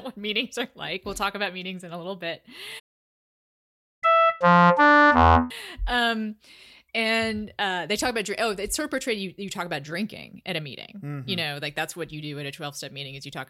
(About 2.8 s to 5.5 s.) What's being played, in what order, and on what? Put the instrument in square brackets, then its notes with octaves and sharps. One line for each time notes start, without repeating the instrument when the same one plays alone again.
[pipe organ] E5
F3
D4
E2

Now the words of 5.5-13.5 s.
Um and uh, they talk about drink. Oh, it's sort of portrayed. You, you talk about drinking at a meeting. Mhm. You know, like that's what you do at a twelve step meeting is you talk